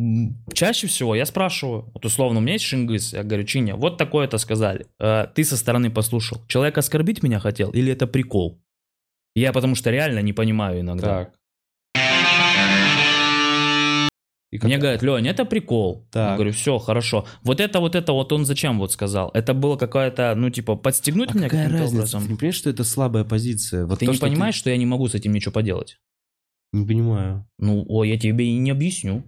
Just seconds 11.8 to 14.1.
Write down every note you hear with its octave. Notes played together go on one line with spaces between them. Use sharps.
C3
F3
F3
F3
G2
G2
D3
D3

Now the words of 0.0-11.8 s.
чаще всего я спрашиваю, вот условно, у меня есть шингыс, я говорю, Чиня, вот такое-то сказали, Э, ты со стороны послушал, человек оскорбить меня хотел или это прикол? Я потому что реально не понимаю иногда. Так.